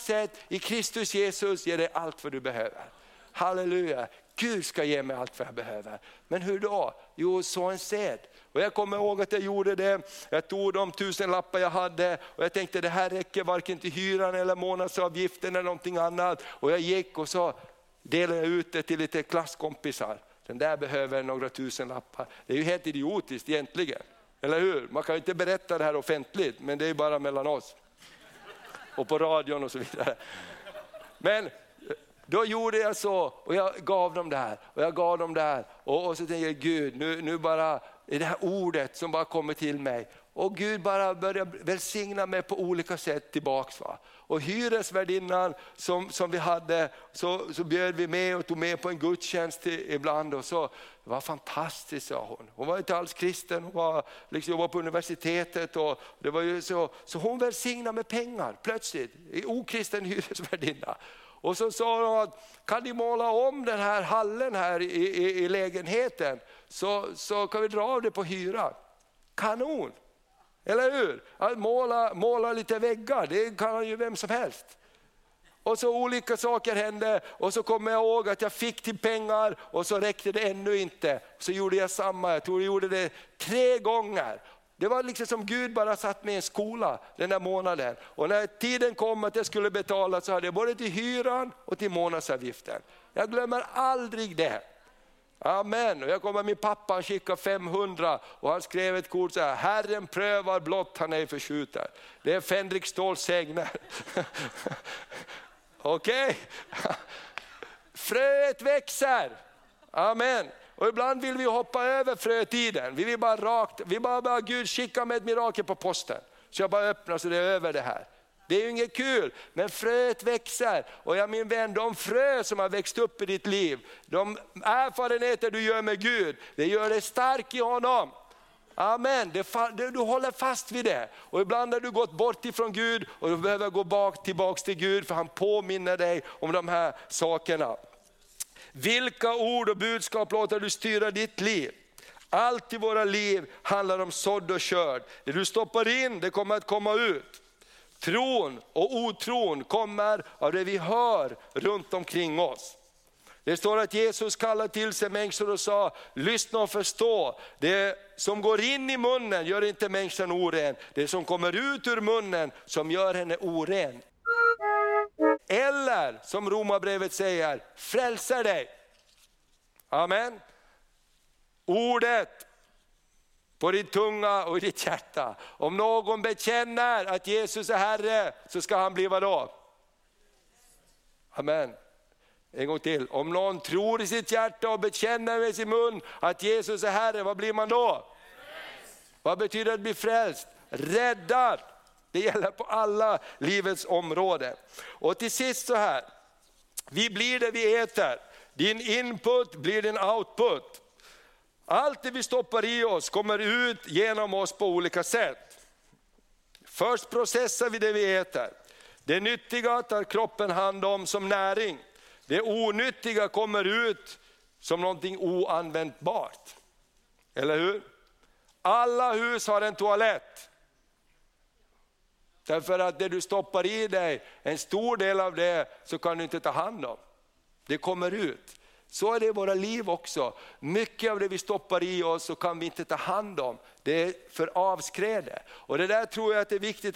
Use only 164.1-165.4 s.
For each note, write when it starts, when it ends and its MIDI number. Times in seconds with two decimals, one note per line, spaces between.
164.27 164.52 70
164.27 164.52 88
164.27 164.52 89
164.59 165.02 68
164.59 165.02 76
165.19 165.31 63
165.19 165.31 69
165.19 165.31 73
165.19 165.31 75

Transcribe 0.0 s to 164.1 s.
sätt i Kristus Jesus ge dig allt vad du behöver. Halleluja, Gud ska ge mig allt vad jag behöver. Men hur då? Jo, så en sed. Och jag kommer ihåg att jag gjorde det, jag tog de tusen lappar jag hade och jag tänkte det här räcker varken till hyran eller månadsavgiften eller någonting annat. Och jag gick och så delade jag ut det till lite klasskompisar. Den där behöver några tusen lappar. Det är ju helt idiotiskt egentligen. Eller hur? Man kan ju inte berätta det här offentligt, men det är bara mellan oss. Och på radion och så vidare. Men då gjorde jag så och jag gav dem det här och jag gav dem det här. Och, och så tänkte jag, Gud nu, nu bara, är det här ordet som bara kommer till mig Och Gud bara började välsigna mig på olika sätt tillbaks. Va? Och hyresvärdinnan som, som vi hade, så, så bjöd vi med och tog med på en gudstjänst ibland. Och så, det var fantastiskt sa hon. Hon var inte alls kristen, hon var, liksom, jobbade på universitetet. Och det var ju så, så hon välsignade med pengar plötsligt, okristen hyresvärdinna. Och så sa hon att kan ni måla om den här hallen här i, i, i lägenheten så, så kan vi dra av det på hyra. Kanon! Eller hur? Att måla, måla lite väggar, det kan ju vem som helst. Och så olika saker hände och så kommer jag ihåg att jag fick till pengar och så räckte det ännu inte. Så gjorde jag samma, jag tror jag gjorde det tre gånger. Det var liksom som Gud bara satt med i en skola den där månaden. Och när tiden kom att jag skulle betala så hade jag både till hyran och till månadsavgiften. Jag glömmer aldrig det. Amen. Och jag kommer min pappa, han skickade 500 och han skrev ett kort så här, Herren prövar blott han ej förskjuter. Det är Fänrik Ståls sägner. Okej? Okay. Fröet växer. Amen. Och ibland vill vi hoppa över frötiden. Vi vill bara rakt, vi bara, bara Gud skicka mig ett mirakel på posten. Så jag bara öppnar så det är över det här. Det är ju inget kul, men fröet växer. Och jag min vän, de frö som har växt upp i ditt liv, de erfarenheter du gör med Gud, det gör dig stark i honom. Amen, det, du håller fast vid det. Och ibland har du gått bort ifrån Gud och du behöver gå bak, tillbaks till Gud för han påminner dig om de här sakerna. Vilka ord och budskap låter du styra ditt liv? Allt i våra liv handlar om sådd och körd. Det du stoppar in, det kommer att komma ut. Tron och otron kommer av det vi hör runt omkring oss. Det står att Jesus kallade till sig människor och sa, lyssna och förstå, det som går in i munnen gör inte människan oren, det som kommer ut ur munnen som gör henne oren.